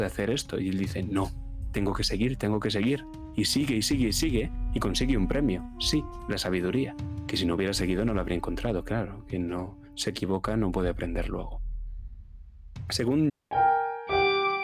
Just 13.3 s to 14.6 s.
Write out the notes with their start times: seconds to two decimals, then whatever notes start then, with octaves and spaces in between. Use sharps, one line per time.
13.51 A#4 G5 G#5
14.09 G4 F#5 D6